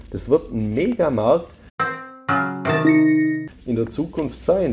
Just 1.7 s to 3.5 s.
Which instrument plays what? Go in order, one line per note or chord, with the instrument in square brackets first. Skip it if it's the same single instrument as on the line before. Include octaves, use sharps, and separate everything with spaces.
[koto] C4
C#3 F#3 F4
C3 D#3 A5
[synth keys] D#4 A#6 C#7